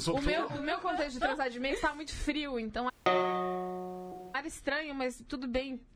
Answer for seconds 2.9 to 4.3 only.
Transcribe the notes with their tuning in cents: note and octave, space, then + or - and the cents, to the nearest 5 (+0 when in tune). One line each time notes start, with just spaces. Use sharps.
F#3 -25 D#5 +0